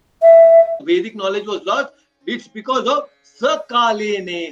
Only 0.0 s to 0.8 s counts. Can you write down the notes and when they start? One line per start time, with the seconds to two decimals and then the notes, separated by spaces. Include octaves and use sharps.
0.22 E5